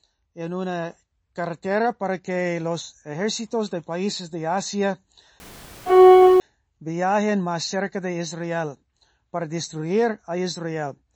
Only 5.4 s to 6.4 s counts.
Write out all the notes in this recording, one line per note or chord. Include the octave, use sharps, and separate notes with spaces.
F#4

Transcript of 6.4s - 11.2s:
viajen más cerca de Israel para destruir a Israel.